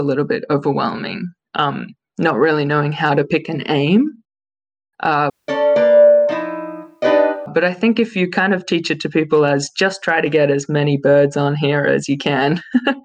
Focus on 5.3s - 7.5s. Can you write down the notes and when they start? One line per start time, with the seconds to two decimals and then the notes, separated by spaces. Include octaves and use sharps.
5.48 C#4 A4 D5
5.76 A#3 B4 D5
6.29 F3 D#4 E4
7.02 D4 D#4 G4 B4 D5 D#5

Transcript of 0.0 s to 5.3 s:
little bit overwhelming. Um, not really knowing how to pick an aim. Uh,